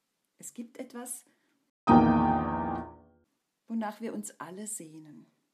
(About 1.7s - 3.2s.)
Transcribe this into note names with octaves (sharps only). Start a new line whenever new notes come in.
A#1 E2 D#3 A#3 G5 D#6